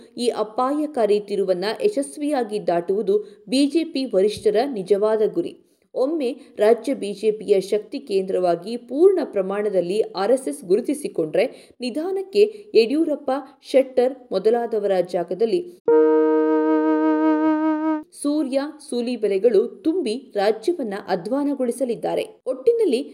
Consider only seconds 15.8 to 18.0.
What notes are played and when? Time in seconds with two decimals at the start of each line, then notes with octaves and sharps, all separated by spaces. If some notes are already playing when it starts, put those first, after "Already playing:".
15.88 D#4 A#4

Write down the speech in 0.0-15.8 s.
ಈ ಅಪಾಯಕಾರಿ ತಿರುವನ್ನ ಯಶಸ್ವಿಯಾಗಿ ದಾಟುವುದು ಬಿಜೆಪಿ ವರಿಷ್ಠರ ನಿಜವಾದ ಗುರಿ. ಒಮ್ಮೆ ರಾಜ್ಯ ಬಿಜೆಪಿಯ ಶಕ್ತಿ ಕೇಂದ್ರವಾಗಿ ಪೂರ್ಣ ಪ್ರಮಾಣದಲ್ಲಿ ಆರ್ಎಸ್ಎಸ್ ಗುರುತಿಸಿಕೊಂಡ್ರೆ ನಿಧಾನಕ್ಕೆ ಯಡಿಯೂರಪ್ಪ, ಶೆಟ್ಟರ್ ಮೊದಲಾದವರ ಜಾಗದಲ್ಲಿ